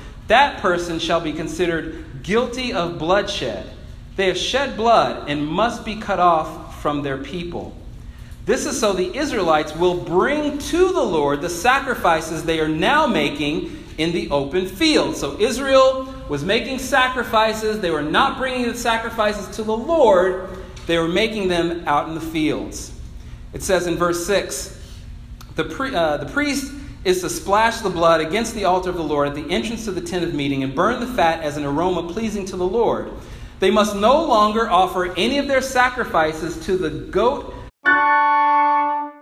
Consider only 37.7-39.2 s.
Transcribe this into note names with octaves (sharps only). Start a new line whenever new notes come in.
D4 C#6 F#6 A6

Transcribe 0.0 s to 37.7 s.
that person shall be considered guilty of bloodshed. They have shed blood and must be cut off from their people. This is so the Israelites will bring to the Lord the sacrifices they are now making in the open field. So Israel was making sacrifices. They were not bringing the sacrifices to the Lord, they were making them out in the fields. It says in verse 6 the, pri- uh, the priest is to splash the blood against the altar of the Lord at the entrance to the tent of meeting and burn the fat as an aroma pleasing to the Lord. They must no longer offer any of their sacrifices to the goat